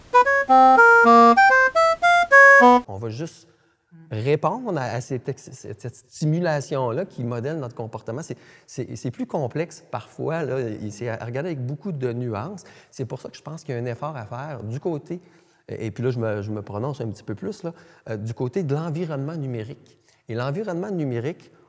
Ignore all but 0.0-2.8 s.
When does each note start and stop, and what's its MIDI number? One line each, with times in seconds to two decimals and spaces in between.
0.14 0.21 71
0.26 0.41 73
0.49 0.75 60
0.77 1.04 70
1.05 1.32 58
1.37 1.49 79
1.50 1.67 72
1.76 1.93 76
2.03 2.22 77
2.32 2.60 73
2.61 2.77 59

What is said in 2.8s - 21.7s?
On va juste répondre à, cette, stimulation-là qui modèle notre comportement. C'est plus complexe parfois, là, c'est à regarder avec beaucoup de nuances. C'est pour ça que je pense qu'il y a un effort à faire du côté, et puis là je me, je me prononce un petit peu plus, là, euh, du côté de l'environnement numérique. Et l'environnement numérique,